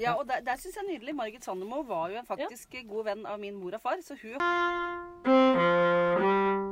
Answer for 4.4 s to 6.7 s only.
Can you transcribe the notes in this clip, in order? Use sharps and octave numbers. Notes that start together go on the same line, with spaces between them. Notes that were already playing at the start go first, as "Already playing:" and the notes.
Already playing: F4
C4
F3
G3